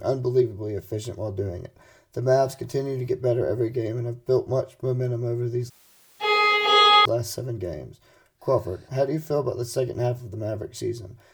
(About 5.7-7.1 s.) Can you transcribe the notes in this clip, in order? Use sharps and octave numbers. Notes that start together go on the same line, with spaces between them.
G#4
G#4